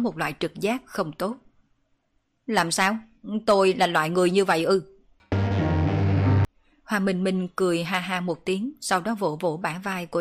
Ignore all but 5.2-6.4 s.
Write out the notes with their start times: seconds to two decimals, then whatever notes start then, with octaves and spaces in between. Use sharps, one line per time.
5.32 G2 A#3
5.51 G2
5.58 F2 D#3
5.85 G2 D3
6.16 D3
6.25 C3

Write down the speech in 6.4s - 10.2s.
Hoa Minh Minh cười ha ha một tiếng, sau đó vỗ vỗ bả vai của